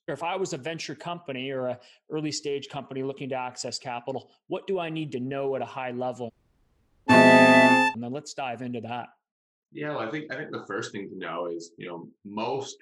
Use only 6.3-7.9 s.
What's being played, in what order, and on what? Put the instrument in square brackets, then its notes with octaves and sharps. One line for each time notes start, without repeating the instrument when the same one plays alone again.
[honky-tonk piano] B2 F3 G#3 [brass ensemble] C4 G#4 [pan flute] E5 [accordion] A5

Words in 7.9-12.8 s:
And then let's dive into that. Yeah, well, I think I think the first thing to know is, you know, most